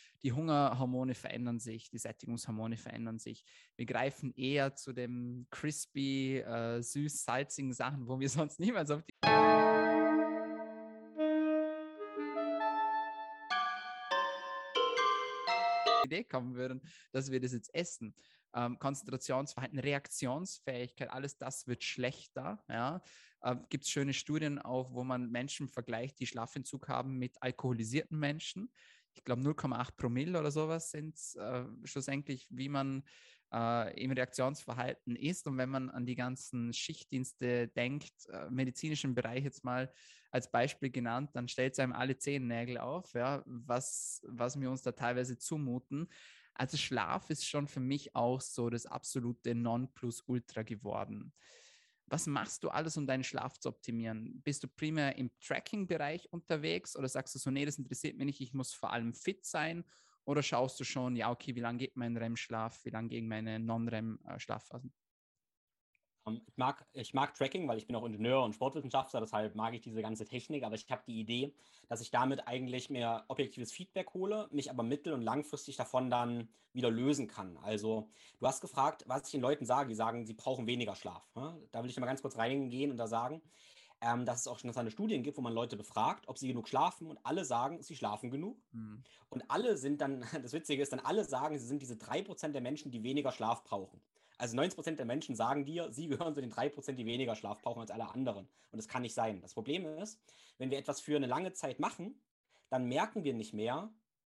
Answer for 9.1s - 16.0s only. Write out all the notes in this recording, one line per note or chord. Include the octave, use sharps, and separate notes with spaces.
A3 D#4 E5 G#5
D#4
G#4
D4
E5
A5
A5
F#5 D6 F#6 G#6 D7 G7
C#5 A#5 C6 A6
G#4 A#4 B4 C6 D7 G7
C6 D6 G6 C7
F5 A#5 E6 C7 E7
G#4 A#4 E5 F5 D6 D#6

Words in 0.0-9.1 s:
die Hungerhormone verändern sich, die Sättigungshormone verändern sich. Wir greifen eher zu den crispy, äh, süß-salzigen Sachen, wo wir sonst niemals auf die